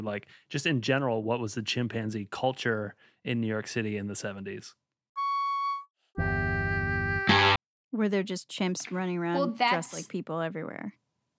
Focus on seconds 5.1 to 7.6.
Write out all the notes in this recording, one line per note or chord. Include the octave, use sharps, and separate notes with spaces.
C#6
G1 E2 G4
G2 G#5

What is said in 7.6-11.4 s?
Were they're just chimps running around Well, dressed like people everywhere.